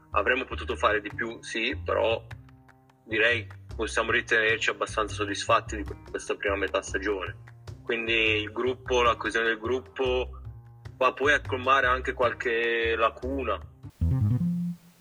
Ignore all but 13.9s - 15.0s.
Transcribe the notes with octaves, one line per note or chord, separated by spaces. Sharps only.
E2
C3
G#2
B2
F3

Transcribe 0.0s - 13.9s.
Avremmo potuto fare di più, sì, però direi possiamo ritenerci abbastanza soddisfatti di questa prima metà stagione. Quindi il gruppo, la coesione del gruppo va poi a colmare anche qualche lacuna.